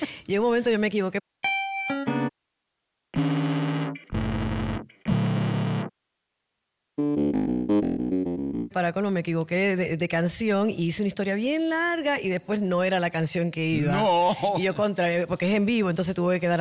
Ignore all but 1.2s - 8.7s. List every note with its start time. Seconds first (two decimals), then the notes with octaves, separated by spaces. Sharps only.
1.44 G5
1.90 C#4
2.07 C#3 A#3 B3 D4
3.16 D#3 C#4 D4
4.12 F#1 A2
5.08 A#2 D3 F#3 A3
6.98 D3
7.16 D2
7.33 G#1
7.47 B1
7.69 G#2
7.82 F1
7.98 B1
8.10 F#2
8.25 F2
8.37 C#2
8.53 A#1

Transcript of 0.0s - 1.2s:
y en un momento yo me equivoqué